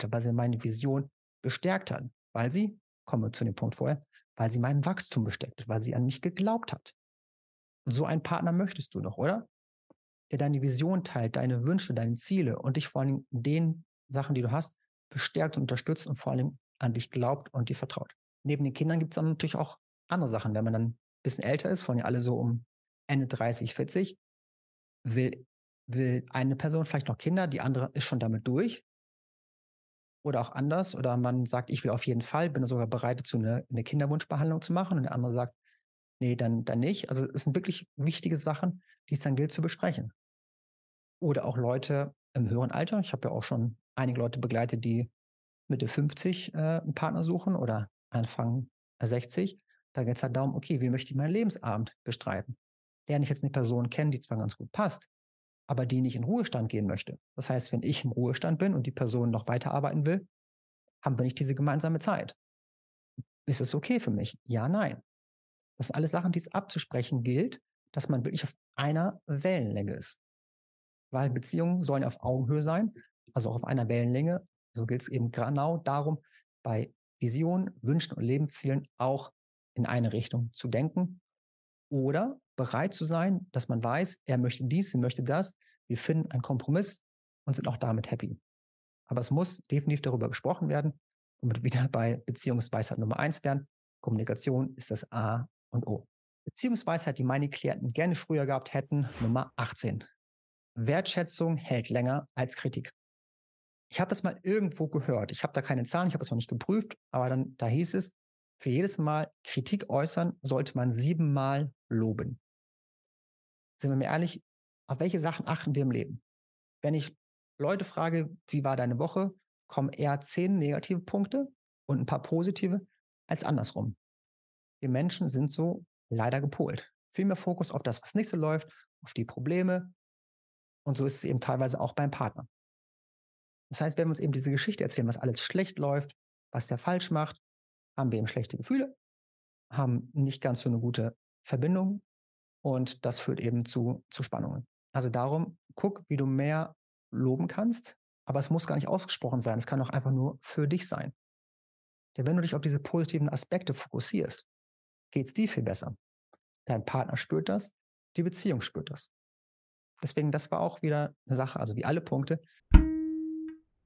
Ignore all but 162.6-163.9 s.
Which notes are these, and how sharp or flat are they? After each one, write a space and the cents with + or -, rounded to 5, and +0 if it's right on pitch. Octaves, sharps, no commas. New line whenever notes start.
D#4 +30